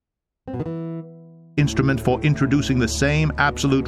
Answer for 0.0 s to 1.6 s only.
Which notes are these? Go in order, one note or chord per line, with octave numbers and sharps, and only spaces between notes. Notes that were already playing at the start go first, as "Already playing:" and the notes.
C4
B2
D#3
E3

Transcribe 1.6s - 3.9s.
instrument for introducing the same absolute